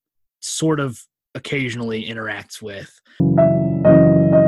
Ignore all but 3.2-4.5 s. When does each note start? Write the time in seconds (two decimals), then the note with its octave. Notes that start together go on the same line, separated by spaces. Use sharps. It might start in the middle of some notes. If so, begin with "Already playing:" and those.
Already playing: F#2 C#3 E3
3.38 E5
3.85 F#2 C#3 E3 D#5
4.32 D#5